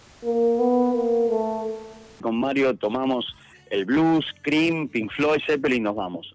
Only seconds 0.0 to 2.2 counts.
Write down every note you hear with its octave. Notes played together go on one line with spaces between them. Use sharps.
A#3
B3
A#3
A3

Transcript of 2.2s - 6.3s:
con Mario tomamos el blues, Cream, Pink Floyd, Zeppelin y nos vamos.